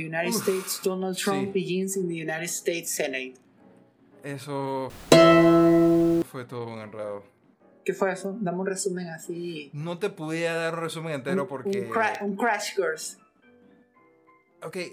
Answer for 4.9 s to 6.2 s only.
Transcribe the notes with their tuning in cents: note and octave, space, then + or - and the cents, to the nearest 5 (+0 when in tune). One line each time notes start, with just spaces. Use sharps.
E3 +30 E5 +0 C6 +0